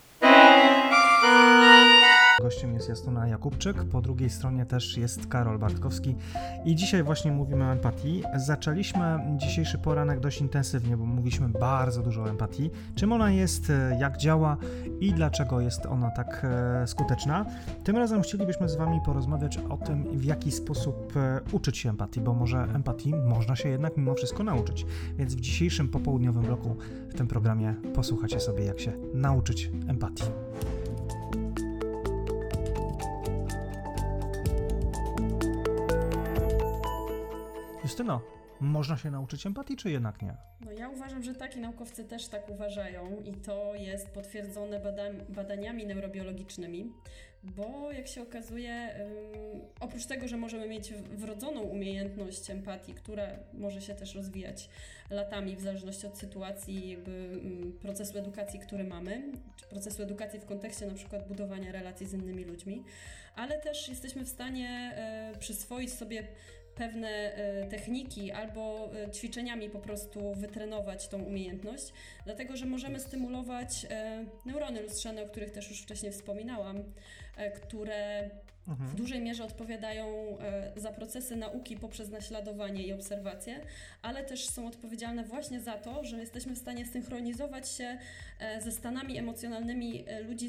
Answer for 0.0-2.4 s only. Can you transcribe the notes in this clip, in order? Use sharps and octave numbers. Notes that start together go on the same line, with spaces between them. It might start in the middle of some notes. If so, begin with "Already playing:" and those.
C4 C#4 E4 B4 D#5
E5
F5 D6
B3 A#4 F#6
A#5
F#5 B5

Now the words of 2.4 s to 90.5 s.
gościem jest Jastuna Jakubczyk. Po drugiej stronie też jest Karol Bartkowski. I dzisiaj właśnie mówimy o empatii. Zaczęliśmy dzisiejszy poranek dość intensywnie, bo mówiliśmy bardzo dużo o empatii. Czym ona jest, jak działa i dlaczego jest ona tak e, skuteczna. Tym razem chcielibyśmy z Wami porozmawiać o tym, w jaki sposób e, uczyć się empatii, bo może empatii można się jednak mimo wszystko nauczyć. Więc w dzisiejszym popołudniowym bloku w tym programie posłuchacie sobie, jak się nauczyć empatii. Justyno, można się nauczyć empatii, czy jednak nie? No ja uważam, że tak i naukowcy też tak uważają i to jest potwierdzone bada- badaniami neurobiologicznymi, bo jak się okazuje, oprócz tego, że możemy mieć wrodzoną umiejętność empatii, która może się też rozwijać latami w zależności od sytuacji, jakby procesu edukacji, który mamy, czy procesu edukacji w kontekście na przykład budowania relacji z innymi ludźmi, ale też jesteśmy w stanie e, przyswoić sobie pewne e, techniki albo e, ćwiczeniami po prostu wytrenować tą umiejętność, dlatego że możemy stymulować e, neurony lustrzane, o których też już wcześniej wspominałam, które. W dużej mierze odpowiadają za procesy nauki poprzez naśladowanie i obserwację, ale też są odpowiedzialne właśnie za to, że jesteśmy w stanie synchronizować się ze stanami emocjonalnymi ludzi,